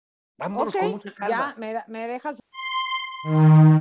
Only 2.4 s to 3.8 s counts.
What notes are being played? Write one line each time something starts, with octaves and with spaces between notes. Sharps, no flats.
C6
D#3